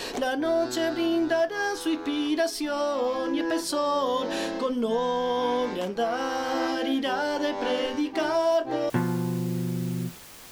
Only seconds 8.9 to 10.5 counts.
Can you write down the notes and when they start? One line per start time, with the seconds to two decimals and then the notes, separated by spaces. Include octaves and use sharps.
8.94 B2 F3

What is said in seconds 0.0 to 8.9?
La noche brindará su inspiración y espesor. Con noble andar irá de predicar